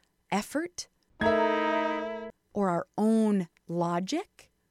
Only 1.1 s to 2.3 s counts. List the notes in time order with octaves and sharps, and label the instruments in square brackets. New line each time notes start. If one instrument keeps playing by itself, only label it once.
[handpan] A3 A#4 [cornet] D#4 [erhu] E4 [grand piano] E5 A#5 G#6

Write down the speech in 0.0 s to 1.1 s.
effort